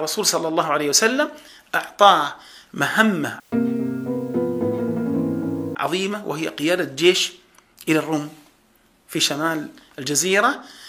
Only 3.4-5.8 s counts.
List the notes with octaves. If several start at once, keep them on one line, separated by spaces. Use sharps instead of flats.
C3 A#3
C3
C3 B3
F3 B3
A2 B3
A#3
E3
A#3
C#4
E3 C4
E3 C#4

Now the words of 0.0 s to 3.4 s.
الرسول صلى الله عليه وسلم أعطاه مهمة